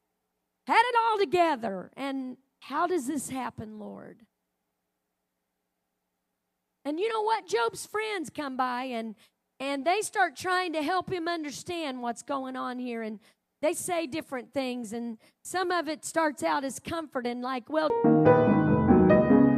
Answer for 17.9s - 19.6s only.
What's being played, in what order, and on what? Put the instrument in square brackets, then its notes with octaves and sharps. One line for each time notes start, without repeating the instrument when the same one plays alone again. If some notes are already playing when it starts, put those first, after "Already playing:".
Already playing: [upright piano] A#4
D#3 A#3
A#1 B4
G#2 D#3
F1
D#2 D#3 F#3
C#2 D#5
C#3 G#3 B3